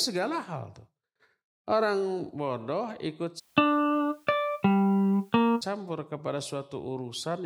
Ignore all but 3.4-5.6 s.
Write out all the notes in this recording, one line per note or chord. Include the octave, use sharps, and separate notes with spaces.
D4
D5
G3
A#3